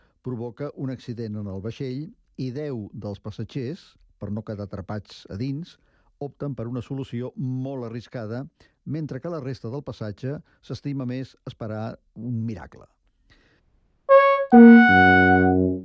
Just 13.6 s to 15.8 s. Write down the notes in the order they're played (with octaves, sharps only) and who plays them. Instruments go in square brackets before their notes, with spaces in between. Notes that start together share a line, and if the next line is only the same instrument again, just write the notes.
[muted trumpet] C#5
[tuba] A#3 [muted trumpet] F#5
[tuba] F#2